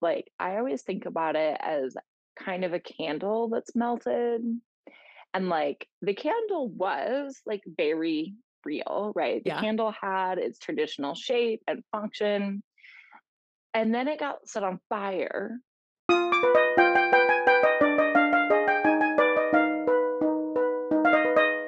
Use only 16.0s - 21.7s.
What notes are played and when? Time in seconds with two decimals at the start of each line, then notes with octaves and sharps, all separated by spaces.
16.09 F4 D#6
16.32 D6
16.43 B4
16.55 D#5
16.77 F4 G5
16.95 G5
17.12 B4 G5
17.29 G#5
17.47 B4 G5
17.63 D#5
17.81 D4 D5
17.98 D#5
18.15 D4 F5
18.33 F5
18.50 G#4 D#5
18.68 G5
18.84 D#4 G#5
19.01 G#5
19.18 B4 D5
19.37 D#5
19.53 D#4 F5
19.87 B4
20.21 D#4
20.56 B4
20.91 D#4
21.05 F5
21.13 D#5
21.25 B4
21.37 D#5